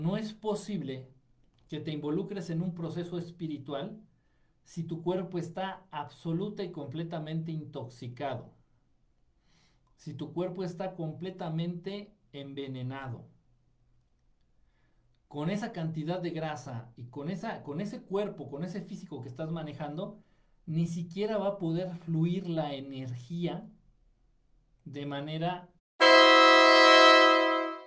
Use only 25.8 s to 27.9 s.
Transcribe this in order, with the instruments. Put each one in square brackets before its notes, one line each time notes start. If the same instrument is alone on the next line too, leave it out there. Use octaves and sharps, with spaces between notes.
[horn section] E4 F#4 C5 D#5 E5